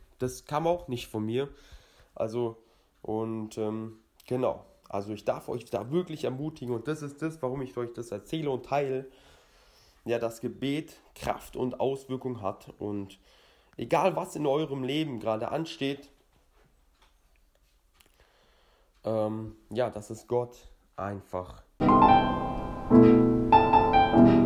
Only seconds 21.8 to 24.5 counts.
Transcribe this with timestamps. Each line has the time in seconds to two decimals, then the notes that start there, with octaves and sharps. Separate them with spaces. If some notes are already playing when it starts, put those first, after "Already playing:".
Already playing: C3 D#3 G3 B3
21.89 C6
22.02 A5
22.08 G5
22.90 B2 A3 E4
23.52 A5
23.73 A5
23.93 G5
24.13 E2 B2 G3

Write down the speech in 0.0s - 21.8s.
Das kam auch nicht von mir. Also, und ähm, genau. Also ich darf euch da wirklich ermutigen und das ist das, warum ich euch das erzähle und teile ja, das Gebet Kraft und Auswirkung hat. Und egal was in eurem Leben gerade ansteht, ähm, ja, dass es Gott einfach